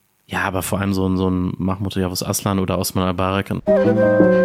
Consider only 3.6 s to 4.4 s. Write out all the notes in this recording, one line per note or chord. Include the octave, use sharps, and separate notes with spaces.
G3 D#5
C5
A2 B4
C5
D#4
F#3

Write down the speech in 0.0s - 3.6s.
ja, aber vor allem so ein, so ein Mahmoud Yavuz Aslan oder Osman Al-Barak in